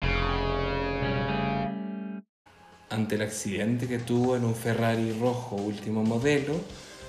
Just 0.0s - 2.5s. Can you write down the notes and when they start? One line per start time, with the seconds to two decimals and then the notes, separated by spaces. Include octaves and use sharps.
0.03 F1 C#3
1.01 B1 G3 C#4
1.28 G3 A3 C#4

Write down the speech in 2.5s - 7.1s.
ante el accidente que tuvo en un Ferrari rojo último modelo